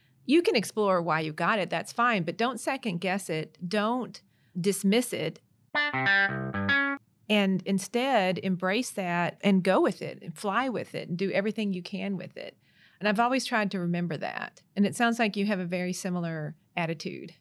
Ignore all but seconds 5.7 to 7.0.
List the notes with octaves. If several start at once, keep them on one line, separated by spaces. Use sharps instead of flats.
D4
C3
G3
C2
G2
C#4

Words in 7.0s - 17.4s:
and instead embrace that and go with it and fly with it and do everything you can with it. And I've always tried to remember that. And it sounds like you have a very similar attitude.